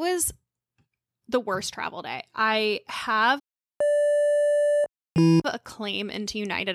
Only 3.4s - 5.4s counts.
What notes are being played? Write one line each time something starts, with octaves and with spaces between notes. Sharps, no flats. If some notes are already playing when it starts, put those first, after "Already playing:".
D5
E3 E4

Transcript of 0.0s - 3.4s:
was the worst travel day. I have